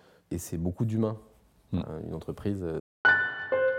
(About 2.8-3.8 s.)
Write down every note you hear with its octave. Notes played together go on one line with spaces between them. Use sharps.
F#6 A6
C5